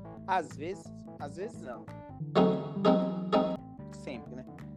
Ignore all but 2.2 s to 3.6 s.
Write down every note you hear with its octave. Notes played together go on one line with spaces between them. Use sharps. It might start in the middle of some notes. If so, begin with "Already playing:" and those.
Already playing: D3 E3
F#3 A3 C4 D#4 G#4
G3
E3 F#3 G#3 C4 D#4 G#4
G#3 C4 D#4 G#4